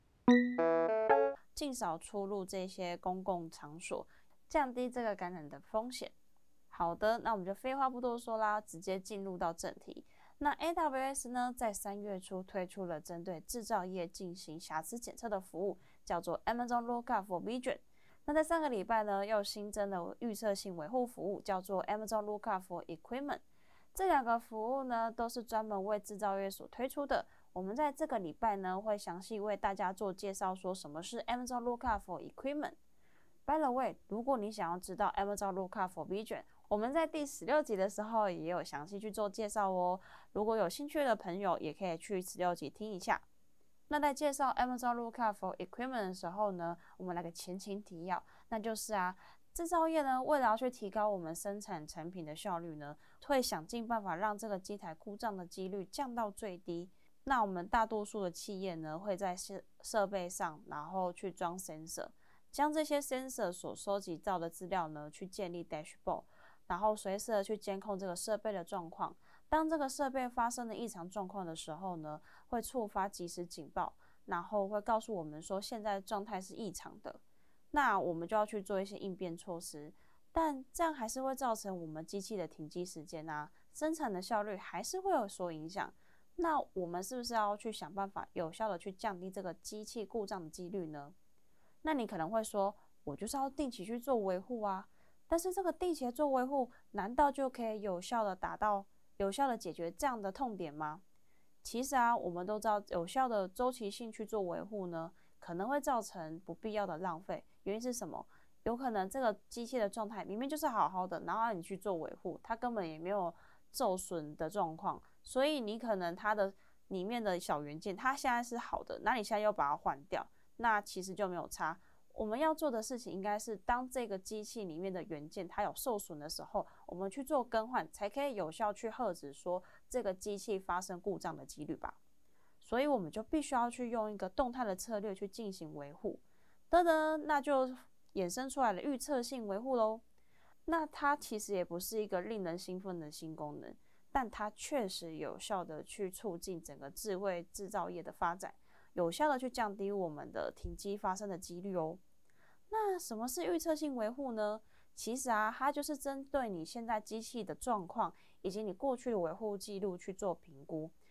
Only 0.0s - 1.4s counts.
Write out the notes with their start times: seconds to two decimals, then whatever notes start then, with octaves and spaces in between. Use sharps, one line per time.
0.28 B3 A#6 B6
0.58 E3
0.88 A3
1.09 C#4 A4 F5 G#5